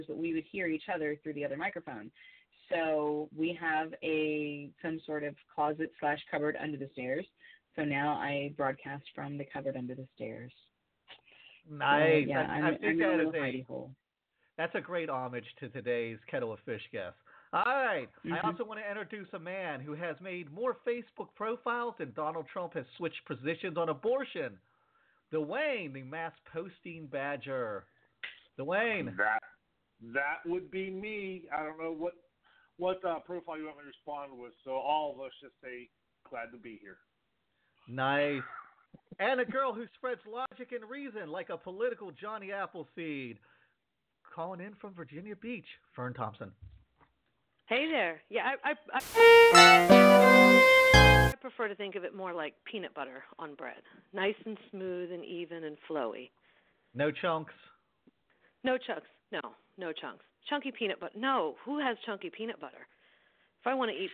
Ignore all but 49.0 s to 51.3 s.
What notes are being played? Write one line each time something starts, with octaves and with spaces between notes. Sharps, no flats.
A#4
F3 F#5 A5 E6
G3 B3 D5
C5
B1 G#5 G6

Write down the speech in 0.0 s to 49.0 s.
but we would hear each other through the other microphone. So we have a some sort of closet slash cupboard under the stairs. So now I broadcast from the cupboard under the stairs. Nice. So, yeah, I, I'm, I think I'm a that little is a hole. That's a great homage to today's kettle of fish guest. All right. I Mhm. also want to introduce a man who has made more Facebook profiles than Donald Trump has switched positions on abortion. Dwayne, the mass posting badger. Dwayne. That that would be me. I don't know what what uh, profile you want me to respond with. So all of us just say glad to be here. Nice. And a girl who spreads logic and reason like a political Johnny Appleseed. Calling in from Virginia Beach, Fern Thompson. Hey there. Yeah, I, I